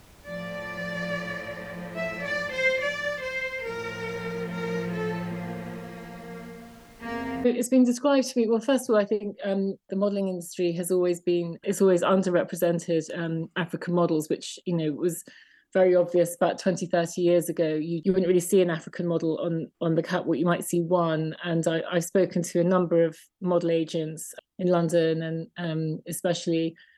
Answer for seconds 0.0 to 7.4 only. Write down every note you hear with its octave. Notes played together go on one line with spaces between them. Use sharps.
A2 F3 D5
E5
D5
C5
D5
C5
A2 F3 A#4
A#4
A4
A#3
E2 C3 F3 A#3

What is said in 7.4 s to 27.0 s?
it's been described to me. Well, first of all, I think um, the modelling industry has always been it's always underrepresented um, African models, which you know was very obvious about 20, 30 years ago. You, you wouldn't really see an African model on on the catwalk. You might see one, and I, have spoken to a number of model agents in London, and um, especially